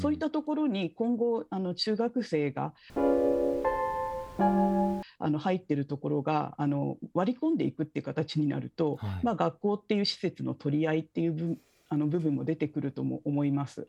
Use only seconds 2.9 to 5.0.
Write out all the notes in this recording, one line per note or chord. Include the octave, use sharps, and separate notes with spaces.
C#4 F4 G#4 B4 C#5 D5
C5 A5 C6
G3 F4 D5 G#5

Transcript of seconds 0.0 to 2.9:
そういったところに今後あの中学生が